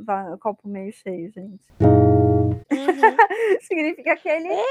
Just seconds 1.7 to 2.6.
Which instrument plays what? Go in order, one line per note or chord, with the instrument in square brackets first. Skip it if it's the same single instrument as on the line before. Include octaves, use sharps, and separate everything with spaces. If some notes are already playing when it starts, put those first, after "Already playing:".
[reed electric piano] F#2 A#2 D#4 [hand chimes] E4 G#4 F5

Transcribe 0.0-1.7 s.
copo meio cheio, gente.